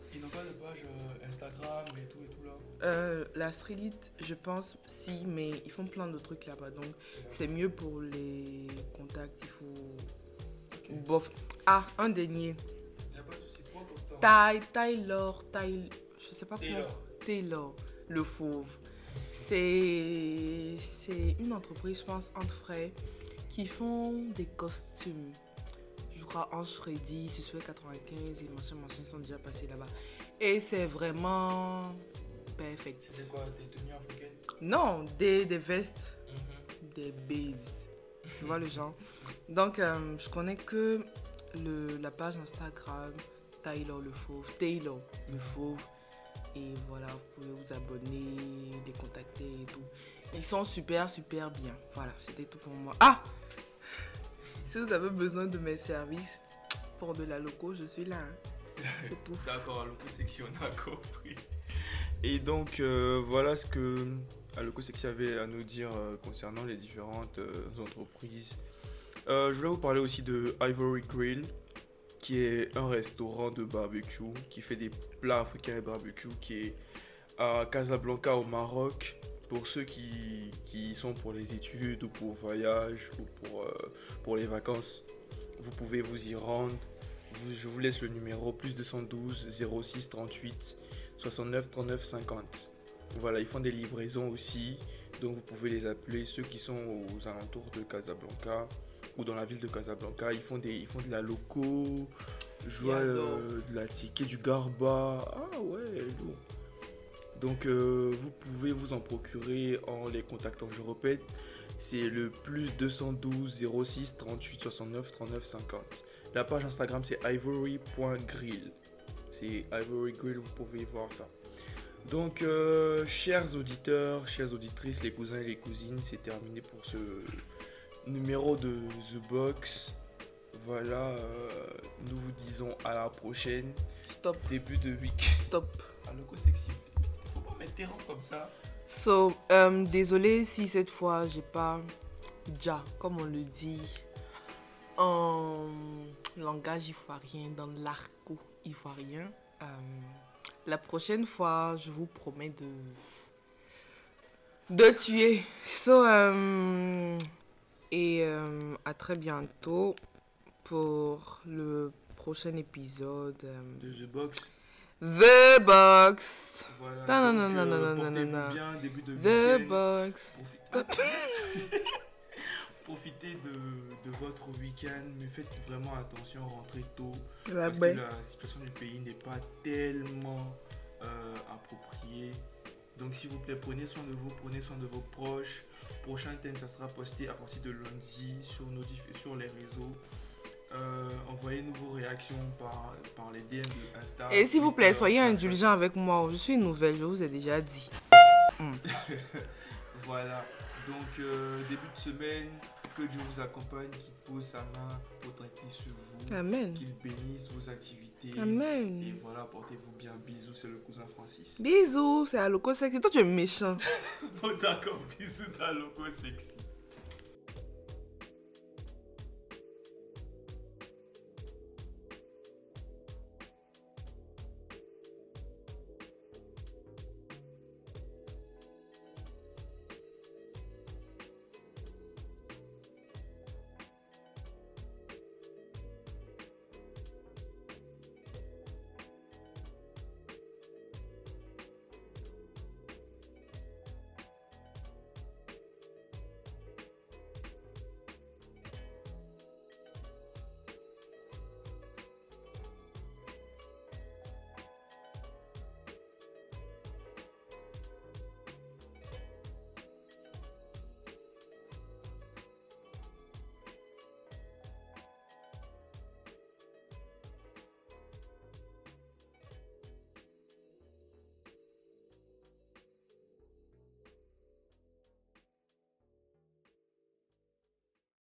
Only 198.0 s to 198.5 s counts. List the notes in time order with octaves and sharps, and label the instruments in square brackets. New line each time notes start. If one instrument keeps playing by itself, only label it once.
[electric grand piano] F5